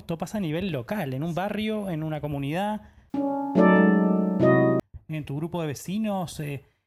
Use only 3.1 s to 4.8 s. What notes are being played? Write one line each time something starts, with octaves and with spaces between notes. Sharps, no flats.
C#4 D4
F#3 A3 D#4 A4 D5
G#3
C3 E4 F#4 D#5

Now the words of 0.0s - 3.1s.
Esto pasa a nivel local, en un barrio, en una comunidad,